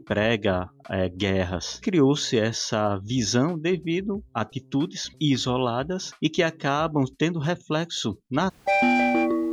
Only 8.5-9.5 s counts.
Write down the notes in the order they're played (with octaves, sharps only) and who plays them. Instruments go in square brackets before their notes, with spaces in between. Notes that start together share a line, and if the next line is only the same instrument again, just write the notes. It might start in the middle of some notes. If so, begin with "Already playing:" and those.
[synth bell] D5 [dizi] G5
[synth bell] B3
D5
E4
E4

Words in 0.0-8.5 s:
prega é, guerras. Criou-se essa visão devido a atitudes isoladas e que acabam tendo reflexo na